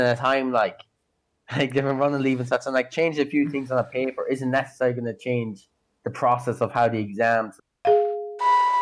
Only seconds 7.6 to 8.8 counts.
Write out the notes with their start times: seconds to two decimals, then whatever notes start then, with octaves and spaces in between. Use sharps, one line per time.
7.85 G#4 F5
8.42 B5